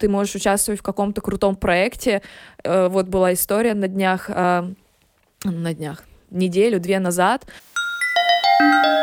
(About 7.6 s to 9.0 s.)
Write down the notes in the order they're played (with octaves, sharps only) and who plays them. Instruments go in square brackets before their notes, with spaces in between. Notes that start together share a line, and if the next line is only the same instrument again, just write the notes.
[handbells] F6
B6
F5
F5
G5
D4
F6
D#5